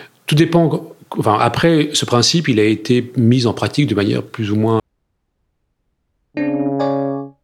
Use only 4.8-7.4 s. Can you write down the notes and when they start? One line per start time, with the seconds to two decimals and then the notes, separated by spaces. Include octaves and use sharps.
6.37 C#3 C4 D4
6.79 C#5 D5 G#5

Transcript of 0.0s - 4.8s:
tout dépend enfin, après, ce principe, il a été mis en pratique de manière plus ou moins.